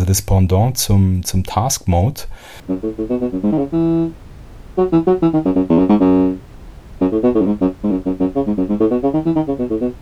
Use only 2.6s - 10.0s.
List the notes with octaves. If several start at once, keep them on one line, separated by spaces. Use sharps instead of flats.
F#2
A2
A2
B2
B2
F#2
G#2
D#3
C#3
E3
F#3
E3
F#3
E3
D#3
F#2
F#2
E2
F#2
G#2
F#2
F#2
A2
B2
A2
F#2
G#2
F#2
G#2
F#2
F#2
F#2
C#3
G#2
F#2
G#2
A2
B2
C#3
D#3
E3
D#3
C#3
B2
A2
B2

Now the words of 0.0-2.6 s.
das Pendant zum, zum Task Mode,